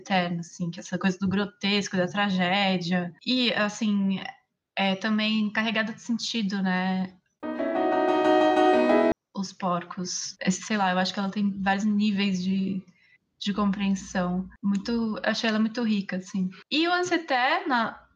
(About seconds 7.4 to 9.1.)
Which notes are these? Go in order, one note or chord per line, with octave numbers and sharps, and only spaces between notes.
B3 D#4
C#4 E4
D#4 F#4
D#4 F#4
D#4 F#4
D#4 F#4
D#4 F#4
D#4 F#4
B3 D#4
E4 G#4